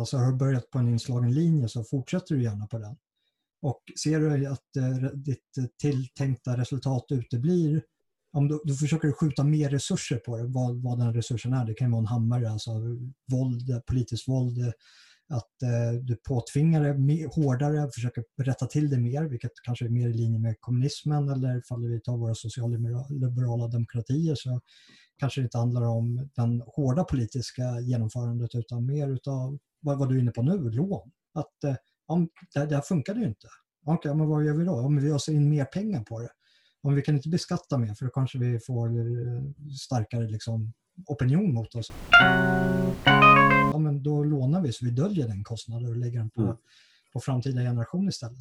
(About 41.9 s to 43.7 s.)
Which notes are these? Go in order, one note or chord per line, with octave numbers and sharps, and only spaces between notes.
F5
C3 F#3 F#5
C#3 G#3 F#5
D#5
C#5
C5